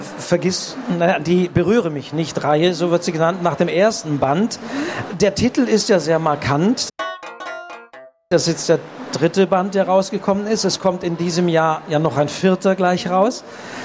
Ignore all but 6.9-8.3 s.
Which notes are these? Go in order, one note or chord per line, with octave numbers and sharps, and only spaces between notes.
C3 F#4
F3 A#3
F#4
C3 F4
F3 A#3
C3